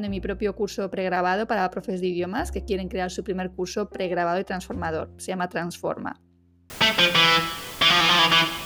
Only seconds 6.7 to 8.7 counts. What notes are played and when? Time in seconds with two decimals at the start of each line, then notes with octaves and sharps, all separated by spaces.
6.82 A3
6.99 F3
7.16 E3
7.82 E3
7.90 F3
8.01 E3
8.09 F3
8.19 E3
8.32 E3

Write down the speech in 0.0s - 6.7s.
de mi propio curso pregrabado para profes de idiomas que quieren crear su primer curso pregrabado y transformador. Se llama Transforma.